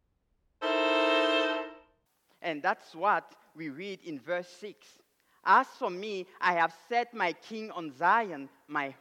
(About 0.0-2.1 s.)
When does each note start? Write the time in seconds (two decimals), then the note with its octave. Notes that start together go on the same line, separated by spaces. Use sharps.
0.62 D#4 E4 A4 A#4 C5